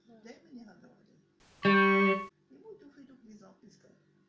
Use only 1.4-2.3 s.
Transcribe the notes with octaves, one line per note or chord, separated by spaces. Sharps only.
G3 C#6